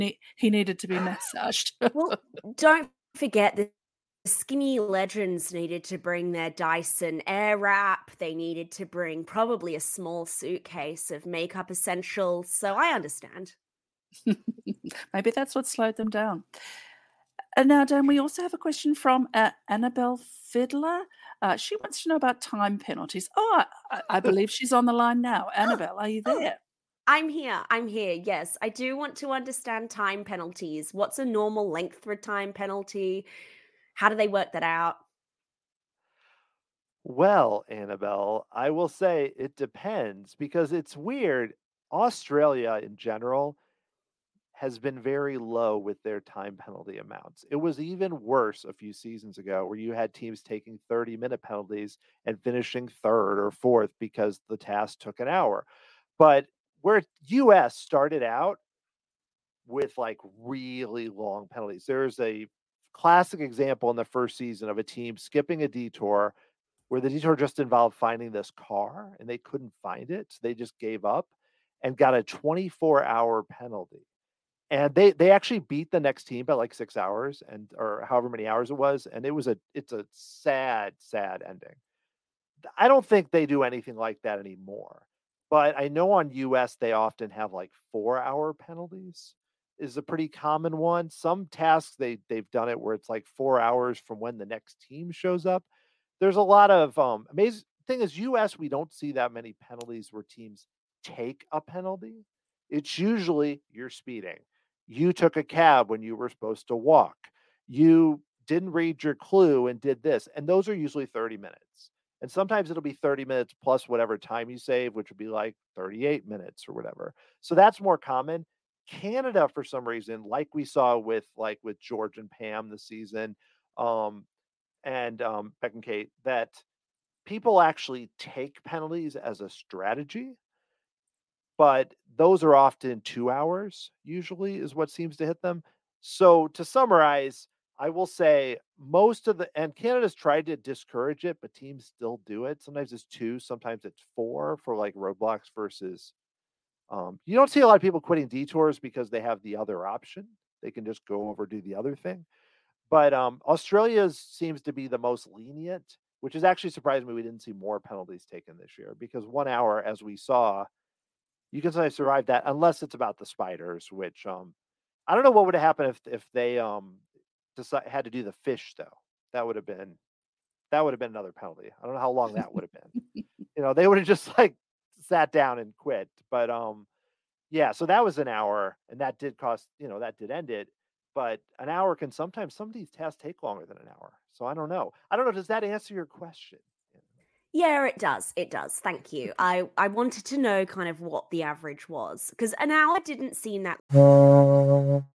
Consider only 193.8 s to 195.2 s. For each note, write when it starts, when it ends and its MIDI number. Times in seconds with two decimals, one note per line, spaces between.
193.92 194.97 49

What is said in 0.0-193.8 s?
ne- he needed to be massaged. well, don't forget the skinny legends needed to bring their Dyson Airwrap. They needed to bring probably a small suitcase of makeup essentials. So I understand. Maybe that's what slowed them down. And now, Dan, we also have a question from uh, Annabel Fidler. Uh, she wants to know about time penalties. Oh, I, I believe she's on the line now. Annabel, are you oh, there? I'm here. I'm here. Yes, I do want to understand time penalties. What's a normal length for a time penalty? How do they work that out? Well, Annabel, I will say it depends because it's weird. Australia in general has been very low with their time penalty amounts. It was even worse a few seasons ago where you had teams taking 30 minute penalties and finishing third or fourth because the task took an hour. But where US started out with like really long penalties. There's a classic example in the first season of a team skipping a detour where the detour just involved finding this car and they couldn't find it. So they just gave up and got a 24 hour penalty and they they actually beat the next team by like six hours and or however many hours it was and it was a it's a sad sad ending i don't think they do anything like that anymore but i know on us they often have like four hour penalties is a pretty common one some tasks they they've done it where it's like four hours from when the next team shows up there's a lot of um amazing thing is us we don't see that many penalties where teams take a penalty it's usually you're speeding you took a cab when you were supposed to walk. You didn't read your clue and did this. And those are usually 30 minutes. And sometimes it'll be 30 minutes plus whatever time you save, which would be like 38 minutes or whatever. So that's more common. Canada, for some reason, like we saw with like with George and Pam this season, um, and um, Beck and Kate, that people actually take penalties as a strategy but those are often two hours, usually, is what seems to hit them. So to summarize, I will say most of the and Canada's tried to discourage it, but teams still do it. Sometimes it's two, sometimes it's four for like roadblocks versus um, you don't see a lot of people quitting detours because they have the other option. They can just go over do the other thing. But um, Australia seems to be the most lenient, which is actually surprising me we didn't see more penalties taken this year because one hour, as we saw, you can sometimes survive that unless it's about the spiders, which um I don't know what would have happened if if they um decide, had to do the fish though. That would have been that would have been another penalty. I don't know how long that would have been. you know, they would have just like sat down and quit. But um yeah, so that was an hour and that did cost, you know, that did end it. But an hour can sometimes some of these tasks take longer than an hour. So I don't know. I don't know. Does that answer your question? Yeah, it does. It does. Thank you. I I wanted to know kind of what the average was because an hour didn't seem that